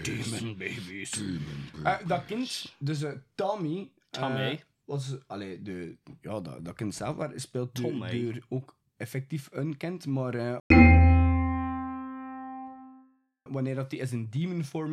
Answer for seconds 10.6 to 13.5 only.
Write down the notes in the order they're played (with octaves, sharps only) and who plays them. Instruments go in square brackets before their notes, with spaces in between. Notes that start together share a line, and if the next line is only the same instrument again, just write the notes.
[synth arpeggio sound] E2 [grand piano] C4 C7 D#7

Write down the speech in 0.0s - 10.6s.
Demon babies. Eh, dat kind, dus eh, Tommy. Tommy. was, allee, de, ja, dat, dat kind zelf waar, speelt door, Tommy. door ook effectief kind. Maar eh,